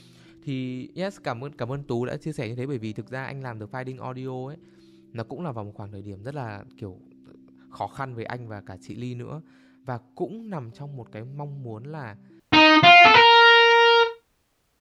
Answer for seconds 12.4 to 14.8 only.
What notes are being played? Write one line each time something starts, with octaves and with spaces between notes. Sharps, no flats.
D#4
F4
A4
A#4